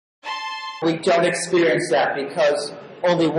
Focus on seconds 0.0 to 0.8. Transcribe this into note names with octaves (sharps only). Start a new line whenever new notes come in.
A5 C6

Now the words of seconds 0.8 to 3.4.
we don't experience that because only